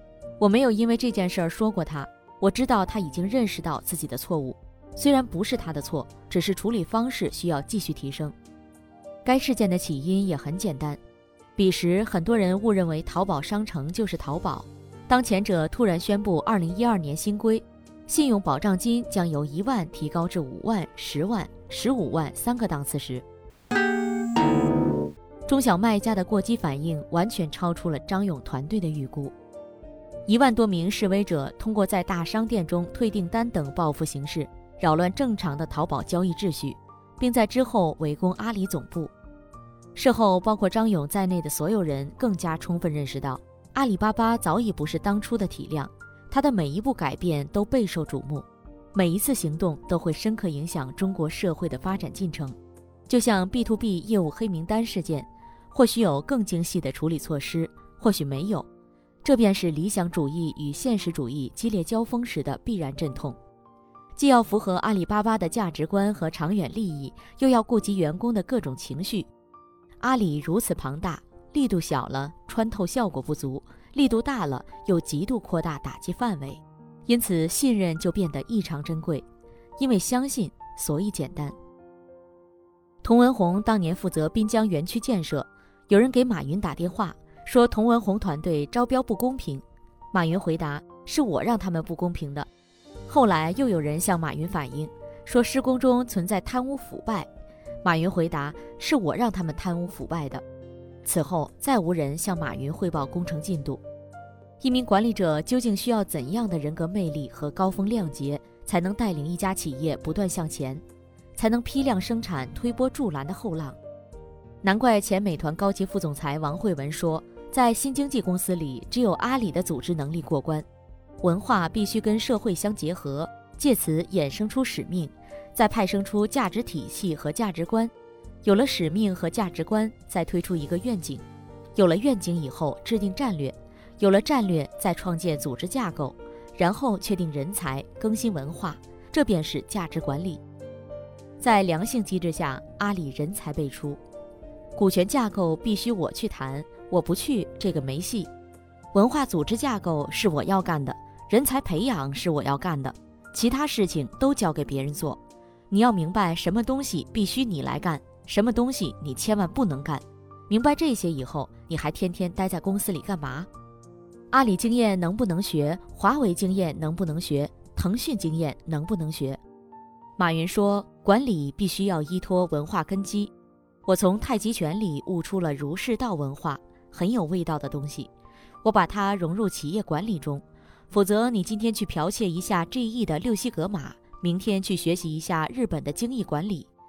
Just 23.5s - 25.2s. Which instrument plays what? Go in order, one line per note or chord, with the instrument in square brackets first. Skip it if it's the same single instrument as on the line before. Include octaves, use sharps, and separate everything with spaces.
[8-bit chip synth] A#3 [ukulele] G4 G#4 [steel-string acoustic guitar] F#5
[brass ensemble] D2 B2 D3 [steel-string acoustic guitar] D#3 B3 E4 [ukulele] A#5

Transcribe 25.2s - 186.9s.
中小卖家的过激反应完全超出了张勇团队的预估。一万多名示威者通过在大商店中退订单等报复形式，扰乱正常的淘宝交易秩序，并在之后围攻阿里总部。事后，包括张勇在内的所有人更加充分认识到，阿里巴巴早已不是当初的体量。他的每一步改变都备受瞩目，每一次行动都会深刻影响中国社会的发展进程。就像 B to B 业务黑名单事件，或许有更精细的处理措施，或许没有。这便是理想主义与现实主义激烈交锋时的必然阵痛。既要符合阿里巴巴的价值观和长远利益，又要顾及员工的各种情绪。阿里如此庞大，力度小了穿透效果不足，力度大了又极度扩大打击范围，因此信任就变得异常珍贵。因为相信，所以简单。童文红当年负责滨江园区建设，有人给马云打电话说童文红团队招标不公平，马云回答是我让他们不公平的。后来又有人向马云反映，说施工中存在贪污腐败。马云回答：“是我让他们贪污腐败的。”此后再无人向马云汇报工程进度。一名管理者究竟需要怎样的人格魅力和高风亮节，才能带领一家企业不断向前，才能批量生产推波助澜的后浪？难怪前美团高级副总裁王慧文说，在新经济公司里，只有阿里的组织能力过关。文化必须跟社会相结合，借此衍生出使命，再派生出价值体系和价值观。有了使命和价值观，再推出一个愿景。有了愿景以后，制定战略。有了战略，再创建组织架构，然后确定人才，更新文化。这便是价值管理。在良性机制下，阿里人才辈出。股权架构必须我去谈，我不去，这个没戏。文化组织架构是我要干的。人才培养是我要干的，其他事情都交给别人做。你要明白什么东西必须你来干，什么东西你千万不能干。明白这些以后，你还天天待在公司里干嘛？阿里经验能不能学？华为经验能不能学？腾讯经验能不能学？马云说，管理必须要依托文化根基。我从太极拳里悟出了儒释道文化，很有味道的东西。我把它融入企业管理中。否则，你今天去剽窃一下 GE 的六西格玛，明天去学习一下日本的精益管理，